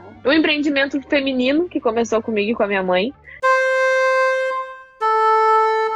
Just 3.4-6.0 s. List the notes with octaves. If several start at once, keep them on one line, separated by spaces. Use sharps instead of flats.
C5
A4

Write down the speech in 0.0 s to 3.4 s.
Um empreendimento feminino que começou comigo e com a minha mãe.